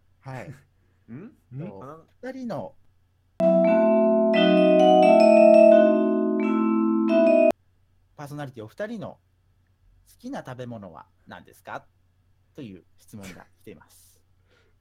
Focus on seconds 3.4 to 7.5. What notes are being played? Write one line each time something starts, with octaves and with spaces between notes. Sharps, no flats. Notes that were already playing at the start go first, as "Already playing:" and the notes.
Already playing: F#3 B3 E4 E5
A3 C4 F#4
F#3 C4 D#4 F#4 D#5
D#5
F#5
A3 E4 E5
D#5
E5
E5
A3 C4 D#4 F#4
A3 C4 E4
B3 D#4 F#4 E5
D#5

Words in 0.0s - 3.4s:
はい、ん？んとあ2人の、